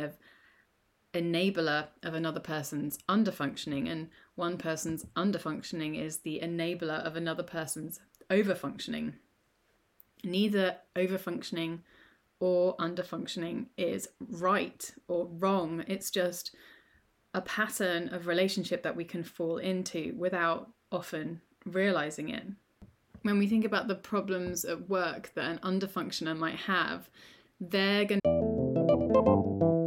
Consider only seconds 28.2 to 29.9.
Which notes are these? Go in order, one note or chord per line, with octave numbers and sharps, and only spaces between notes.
E2 D5
A3
C3
E3 E5
D5
E2
D5
A3 C5
G2 C5
G2
E3